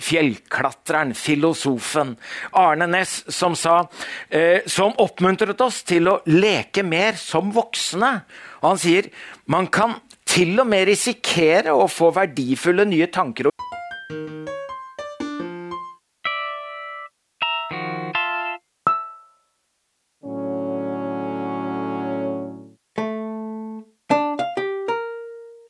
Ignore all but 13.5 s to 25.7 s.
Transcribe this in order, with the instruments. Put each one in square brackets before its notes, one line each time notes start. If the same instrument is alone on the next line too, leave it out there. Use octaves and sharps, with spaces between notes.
[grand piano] B5
F5
G6
D#3
D#3
C#5
C6
D5
D4
F3
C6
[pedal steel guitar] D5 E5
E5 A#5
D#3 F3 F#4
F4 E5 F5 A5 C6
[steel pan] E6
[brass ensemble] A2 D3 F#3 C#4
[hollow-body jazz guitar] A3
D4
F5
G4
A#4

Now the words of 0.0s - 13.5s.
fjellklatreren, filosofen. Arne Næss som sa eh, Som oppmuntret oss til å leke mer som voksne. Og han sier man kan til og med risikere å få verdifulle nye tanker